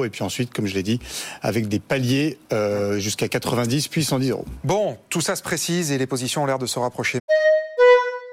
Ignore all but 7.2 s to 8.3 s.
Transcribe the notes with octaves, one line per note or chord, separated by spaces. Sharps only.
D#5
B4